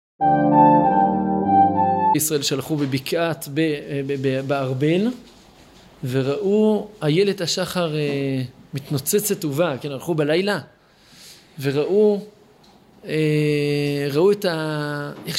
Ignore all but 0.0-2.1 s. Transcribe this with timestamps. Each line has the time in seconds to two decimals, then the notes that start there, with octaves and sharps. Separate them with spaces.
0.21 D2 D3 F3 G5
0.52 A5
0.82 D#2 D#3 G3 G5
1.43 G2 F3 C4 G5
1.74 A5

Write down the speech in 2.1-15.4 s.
ישראל שהלכו בבקעת, בארבל, וראו איילת השחר מתנוצצת ובאה, כן, הלכו בלילה, וראו אה, ראו את ה... איך